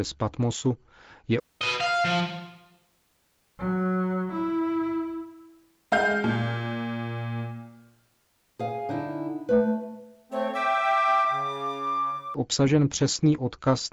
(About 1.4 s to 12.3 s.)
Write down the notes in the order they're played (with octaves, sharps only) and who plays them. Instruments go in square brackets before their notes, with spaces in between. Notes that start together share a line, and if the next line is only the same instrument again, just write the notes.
[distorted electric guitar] B4 D#5
F5
F3
[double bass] F#3
E4
[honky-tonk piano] G#3 F5 G6
A#2
[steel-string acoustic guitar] G#4 F5 G#5
D3 D#4 E4
A3 B4
[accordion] A3 C4 [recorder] C#5
[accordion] E5 G5 E6 [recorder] D6
[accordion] C#3